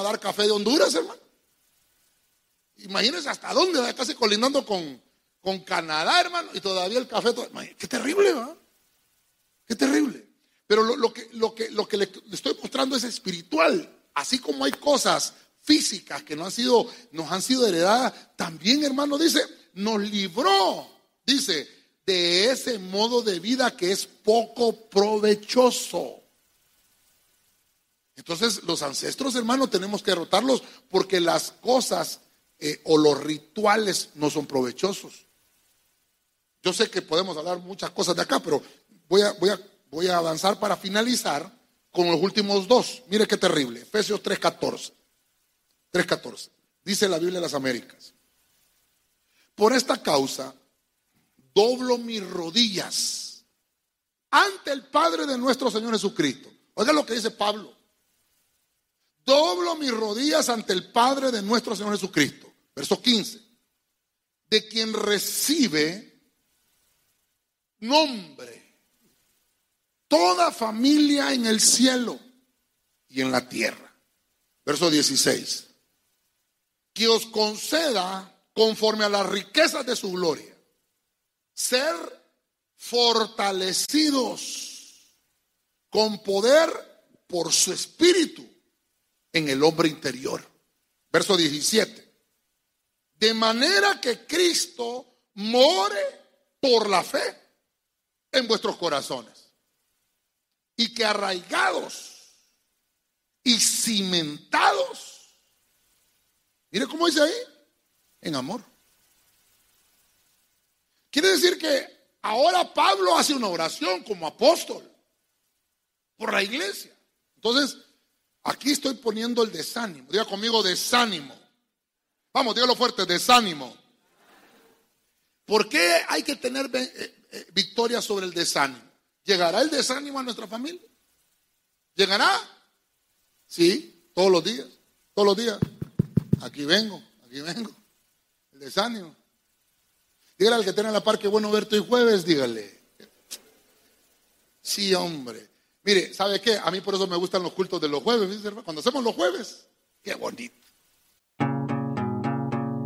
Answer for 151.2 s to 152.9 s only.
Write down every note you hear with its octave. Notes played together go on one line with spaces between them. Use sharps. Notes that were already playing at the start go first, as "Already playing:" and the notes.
A#2 C#3
A#2 C#3
G#2 B2
A#2 C#3
A#2 C#3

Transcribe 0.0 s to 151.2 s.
dar café de Honduras, hermano. Imagínense hasta dónde, casi colindando con, con Canadá, hermano, y todavía el café. Qué terrible, ¿va? Qué terrible. Pero lo, que, lo que, lo que le, estoy mostrando es espiritual. Así como hay cosas físicas que no han sido, nos han sido heredadas, también, hermano, dice, nos libró, dice, de ese modo de vida que es poco provechoso. Entonces, los ancestros, hermano, tenemos que derrotarlos porque las cosas eh, o los rituales no son provechosos. Yo sé que podemos hablar muchas cosas de acá, pero voy a, voy a, voy a avanzar para finalizar con los últimos dos. Mire qué terrible. Efesios 3.14. 3.14. Dice la Biblia de las Américas. Por esta causa, doblo mis rodillas ante el Padre de nuestro Señor Jesucristo. Oiga lo que dice Pablo. Doblo mis rodillas ante el Padre de nuestro Señor Jesucristo. Verso 15. De quien recibe nombre toda familia en el cielo y en la tierra. Verso 16. Que os conceda conforme a las riquezas de su gloria, ser fortalecidos con poder por su espíritu en el hombre interior. Verso 17. De manera que Cristo more por la fe en vuestros corazones. Y que arraigados y cimentados. Mire cómo dice ahí en amor. Quiere decir que ahora Pablo hace una oración como apóstol por la iglesia. Entonces, aquí estoy poniendo el desánimo. Diga conmigo desánimo. Vamos, dígalo fuerte, desánimo. ¿Por qué hay que tener eh, eh, victoria sobre el desánimo? ¿Llegará el desánimo a nuestra familia? ¿Llegará? Sí, todos los días, todos los días. Aquí vengo, aquí vengo desánimo. Dígale al que tiene la par que bueno verte hoy jueves, dígale. Sí, hombre. Mire, ¿sabe qué? A mí por eso me gustan los cultos de los jueves, Cuando hacemos los jueves, qué bonito.